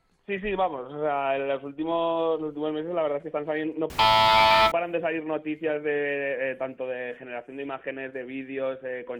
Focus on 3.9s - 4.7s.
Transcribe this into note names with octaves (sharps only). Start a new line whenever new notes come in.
E4 A5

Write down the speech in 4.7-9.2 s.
paran de salir noticias de eh, tanto de generación de imágenes, de vídeos, eh, con